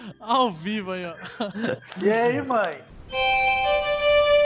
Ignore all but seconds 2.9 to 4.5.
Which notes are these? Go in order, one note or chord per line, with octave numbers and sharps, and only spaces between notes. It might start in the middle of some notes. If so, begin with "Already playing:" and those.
C5 G5
D5
D5